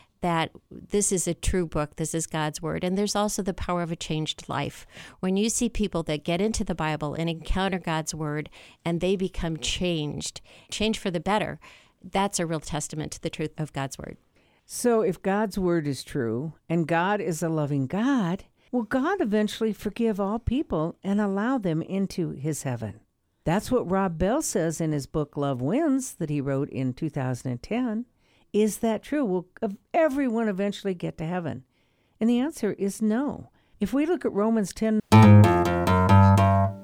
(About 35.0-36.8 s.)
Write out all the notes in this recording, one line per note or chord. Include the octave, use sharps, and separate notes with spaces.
A2
G#2
F2
F2
F#2
G2
G2